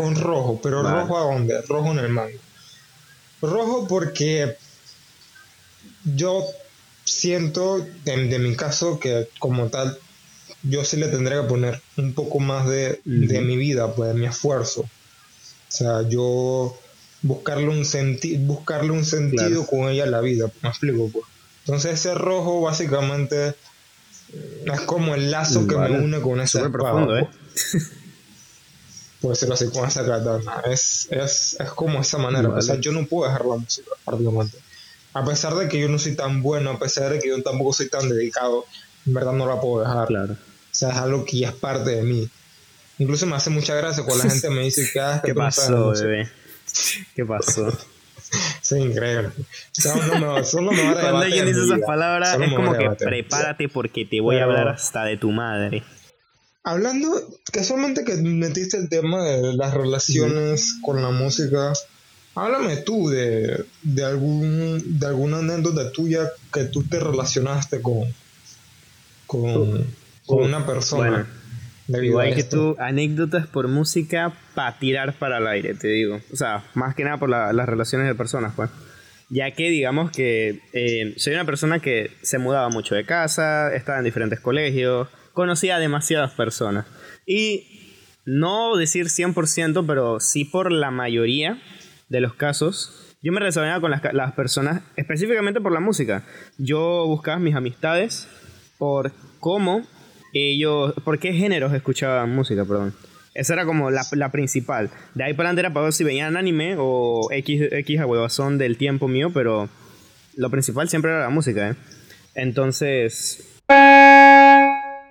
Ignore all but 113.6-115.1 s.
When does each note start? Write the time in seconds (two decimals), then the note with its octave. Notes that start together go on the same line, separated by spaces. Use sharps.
113.70 C#4